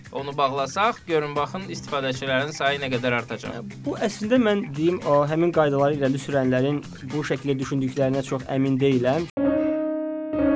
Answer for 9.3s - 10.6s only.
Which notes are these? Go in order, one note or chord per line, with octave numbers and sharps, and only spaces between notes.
C#4
D#4
D#4
C#4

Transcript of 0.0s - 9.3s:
Onu bağlasaq, görün baxın istifadəçilərin sayı nə qədər artacaq. Bu əslində mən deyim, o həmin qaydaları irəli sürənlərin bu şəkildə düşündüklərinə çox əmin deyiləm.